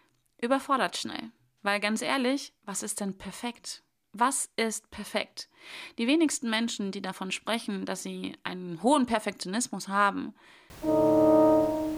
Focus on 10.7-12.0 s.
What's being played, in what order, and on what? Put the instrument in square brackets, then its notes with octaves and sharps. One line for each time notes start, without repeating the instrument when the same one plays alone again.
[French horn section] A2 D3 D#4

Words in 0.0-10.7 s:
überfordert schnell. Weil ganz ehrlich, was ist denn perfekt? Was ist perfekt? Die wenigsten Menschen, die davon sprechen, dass sie einen hohen Perfektionismus haben,